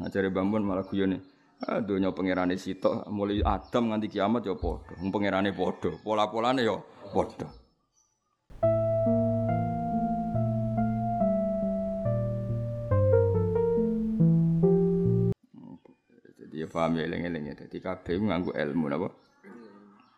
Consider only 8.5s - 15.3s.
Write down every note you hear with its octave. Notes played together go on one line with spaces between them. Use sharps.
A2 E5
A#3
E3 F5
A3
A#2 E5
A3 F5
G3 E5
G3
A#2 D5
A#2
G2 C5
A#4
F3 A4
A#4
A3
E3
F3 G4
A#2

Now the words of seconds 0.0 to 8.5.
Ajare Bambun malah guyone. Ah donya pangerane sitok mulai Adam nganti kiamat ya padha. Wong pangerane padha, pola-polane ya padha.